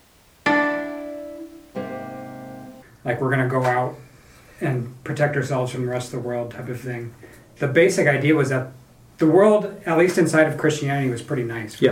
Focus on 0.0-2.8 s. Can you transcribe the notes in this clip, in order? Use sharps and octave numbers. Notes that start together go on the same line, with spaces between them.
D4 E4 D5 F#5
G#2 C3 A#3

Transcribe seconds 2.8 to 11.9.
like we're going to go out and protect ourselves from the rest of the world type of thing. The basic idea was that the world, at least inside of Christianity, was pretty nice for Yeah.